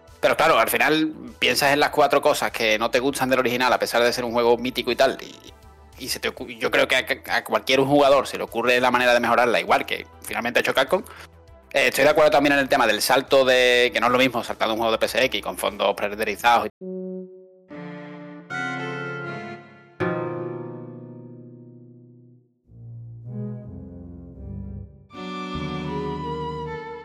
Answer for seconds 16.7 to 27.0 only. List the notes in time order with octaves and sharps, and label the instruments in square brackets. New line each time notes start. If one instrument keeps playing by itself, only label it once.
[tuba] F#3
[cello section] D3 F3 [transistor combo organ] D4
[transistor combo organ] C#3 F3 [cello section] C4 F4 C5 [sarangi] F#5 [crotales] F6 B6
[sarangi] A4
[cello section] G#2 A3 B3 [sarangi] F4
[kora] B2 D#3 F3 A#3
[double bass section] A#1
B2 G#3
C2 F2
G1 C#2 G3
[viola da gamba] F#3 B3 D4 [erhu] D6
[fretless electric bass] D#2 D3
[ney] G#4 [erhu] B5
[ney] A#4
[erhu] A4